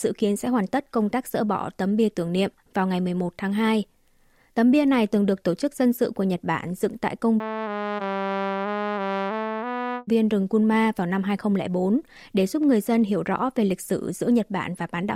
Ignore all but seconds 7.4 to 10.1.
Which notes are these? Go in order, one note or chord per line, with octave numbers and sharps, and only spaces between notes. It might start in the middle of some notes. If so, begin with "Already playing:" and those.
Already playing: A3
G#3
G3
G#3
G3
A3
B3